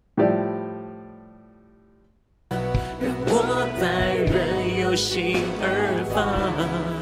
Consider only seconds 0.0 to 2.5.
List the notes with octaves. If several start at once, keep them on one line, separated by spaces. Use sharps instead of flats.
A2 F3 G3 E4 G4 D5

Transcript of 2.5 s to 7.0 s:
让我待人有心而发，